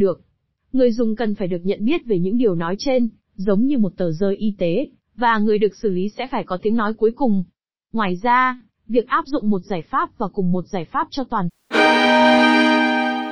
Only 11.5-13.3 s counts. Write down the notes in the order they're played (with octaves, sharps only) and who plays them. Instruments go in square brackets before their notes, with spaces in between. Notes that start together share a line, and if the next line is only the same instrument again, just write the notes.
[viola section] B3 D#4 G#4 G5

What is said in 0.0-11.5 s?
được. Người dùng cần phải được nhận biết về những điều nói trên, giống như một tờ rơi y tế, và người được xử lý sẽ phải có tiếng nói cuối cùng. Ngoài ra, việc áp dụng một giải pháp và cùng một giải pháp cho toàn